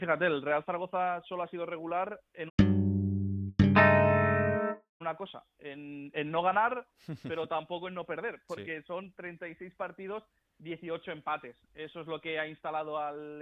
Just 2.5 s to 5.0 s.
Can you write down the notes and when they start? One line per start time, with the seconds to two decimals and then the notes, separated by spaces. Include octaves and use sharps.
2.59 G2 F#3
3.59 G2 C#3 G3
3.76 G#3 A3 D#4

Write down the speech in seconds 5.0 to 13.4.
una cosa, en, en no ganar, pero tampoco en no perder, porque son 36 partidos, 18 empates. Eso es lo que ha instalado al